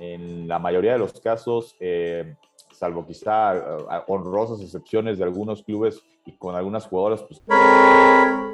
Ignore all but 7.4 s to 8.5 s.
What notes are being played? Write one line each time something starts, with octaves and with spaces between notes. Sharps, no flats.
G#3 C4 A4 A#4 C#5 B5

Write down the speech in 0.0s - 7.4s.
en la mayoría de los casos, eh, salvo quizá honrosas excepciones de algunos clubes y con algunas jugadoras pues,